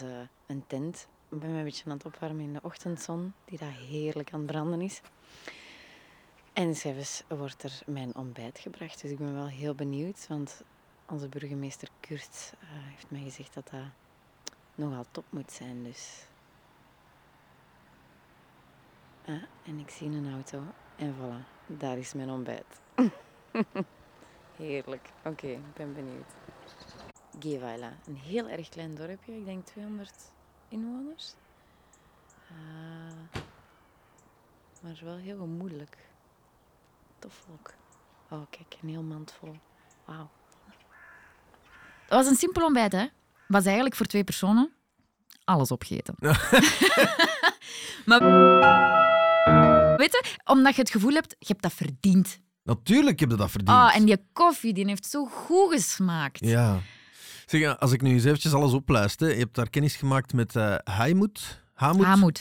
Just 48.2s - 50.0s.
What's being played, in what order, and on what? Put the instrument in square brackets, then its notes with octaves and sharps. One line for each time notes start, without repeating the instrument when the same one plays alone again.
[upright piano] F#3 C4 [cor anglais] E5
[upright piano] G#5 F6
[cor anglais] E5
[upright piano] D#2
D#5